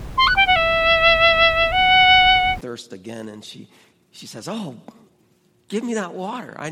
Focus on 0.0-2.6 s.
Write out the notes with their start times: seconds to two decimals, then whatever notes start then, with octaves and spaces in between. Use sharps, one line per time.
0.17 C6
0.27 F#6
0.36 G5
0.47 F#5
0.55 E5
1.72 F#5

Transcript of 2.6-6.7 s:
thirst again. And she, she says, Oh, Give me that water. I